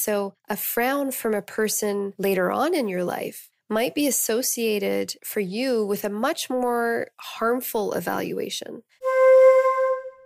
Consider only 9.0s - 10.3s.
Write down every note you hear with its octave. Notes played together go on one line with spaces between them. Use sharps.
C5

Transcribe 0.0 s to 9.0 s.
So a frown from a person later on in your life might be associated for you with a much more harmful evaluation